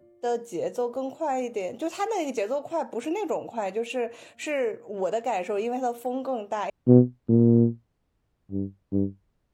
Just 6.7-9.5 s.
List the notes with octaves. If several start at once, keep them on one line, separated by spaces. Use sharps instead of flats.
B2
A#2
G2
G2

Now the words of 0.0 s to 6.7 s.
的节奏更快一点。就它那个节奏快，不是那种快，就是是我的感受，因为它的风更大。